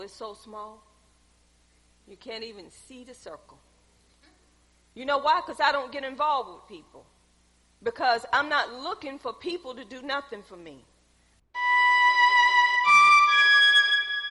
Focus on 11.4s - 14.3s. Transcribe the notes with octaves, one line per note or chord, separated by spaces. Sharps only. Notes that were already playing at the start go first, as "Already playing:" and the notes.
B5
D6
G#6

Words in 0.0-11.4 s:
It's so small. You can't even see the circle. You know why? Because I don't get involved with people. Because I'm not looking for people to do nothing for me.